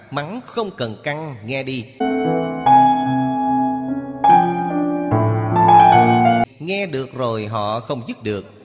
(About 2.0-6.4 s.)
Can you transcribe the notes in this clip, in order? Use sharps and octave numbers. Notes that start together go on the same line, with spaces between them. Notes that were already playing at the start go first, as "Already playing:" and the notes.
Already playing: A3 C4 F#5
E3
C3 G#5
C3
C3
C#4
G#5
F3 G5
D4
A2
F3 A5
G#5
G5
A#2 F#5
F5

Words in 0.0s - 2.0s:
Mắng không cần căng, Nghe đi.